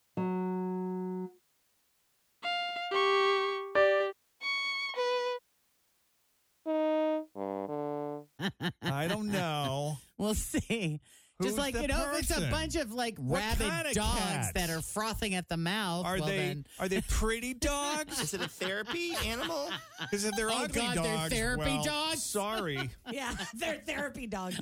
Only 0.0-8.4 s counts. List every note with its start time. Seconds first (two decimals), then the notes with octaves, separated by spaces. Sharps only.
0.17 F#3
2.43 F5
2.91 G4 C#6
3.75 G4 D5
4.42 C#6
4.96 B4
6.67 D#4
7.36 G2
7.68 D3